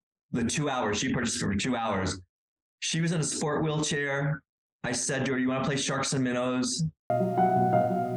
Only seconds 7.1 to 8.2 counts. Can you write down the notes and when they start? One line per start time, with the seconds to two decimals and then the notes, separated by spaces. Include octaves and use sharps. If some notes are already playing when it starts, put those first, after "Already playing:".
Already playing: B2 D#5 F5
7.20 F#3
7.37 F#3 E5 F#5
7.55 B2
7.73 B2 D#5 F5
7.90 F#3